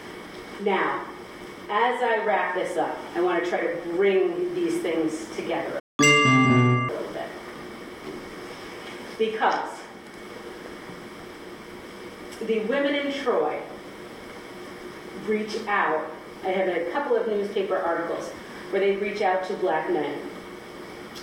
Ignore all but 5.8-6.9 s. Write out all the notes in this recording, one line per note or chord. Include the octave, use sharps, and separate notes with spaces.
D3 D6 G#6 C7 F7
C3
C3
B2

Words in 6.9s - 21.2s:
little bit. Because the women in Troy reach out. I have a couple of newspaper articles where they reach out to black men.